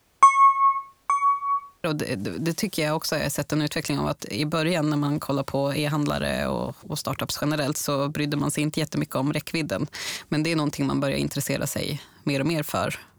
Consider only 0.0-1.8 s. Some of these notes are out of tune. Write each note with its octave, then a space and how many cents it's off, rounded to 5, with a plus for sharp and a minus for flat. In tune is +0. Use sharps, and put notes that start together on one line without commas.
C#6 -20
C#6 +20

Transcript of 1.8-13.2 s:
Och det, det tycker jag också, jag har sett en utveckling av att i början när man kollar på e-handlare och, och startups generellt så brydde man sig inte jättemycket om räckvidden. Men det är någonting man börjar intressera sig mer och mer för